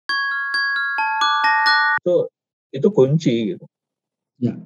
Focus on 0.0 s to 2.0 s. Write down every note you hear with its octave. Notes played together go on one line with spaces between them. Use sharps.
C#6 G#6
F6
C#6 G#6
F6
A5
D6 F#6
A5 A#6
D6 F#6 A#6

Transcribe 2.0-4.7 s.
itu itu kunci gitu ya.